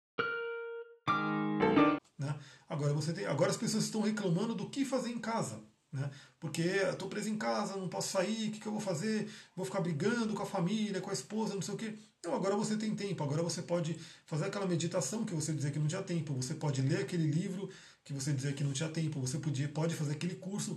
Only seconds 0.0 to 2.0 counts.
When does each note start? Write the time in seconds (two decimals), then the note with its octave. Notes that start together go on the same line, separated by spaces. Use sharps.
0.19 A#4 F6 F#6
1.08 D#3 G#3 D6 F6
1.60 B1 A4
1.76 D3 D#3 D4 B4 D6